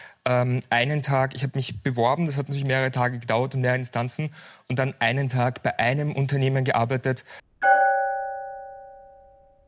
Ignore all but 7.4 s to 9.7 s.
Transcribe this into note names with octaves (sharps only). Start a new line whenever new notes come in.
C#5 D5 G5 F#6 G#6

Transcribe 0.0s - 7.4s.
ähm, einen Tag, ich habe mich beworben, das hat natürlich mehrere Tage gedauert und mehrere Instanzen und dann einen Tag bei einem Unternehmen gearbeitet,